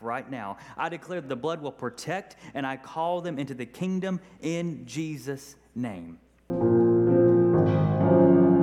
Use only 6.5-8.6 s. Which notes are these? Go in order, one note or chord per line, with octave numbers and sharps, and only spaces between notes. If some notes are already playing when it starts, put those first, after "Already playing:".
Already playing: A#2 F3 C4
A#2
F3 C4
G#1
F#2 F3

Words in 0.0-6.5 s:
right now. I declare that the blood will protect, and I call them into the kingdom in Jesus' name.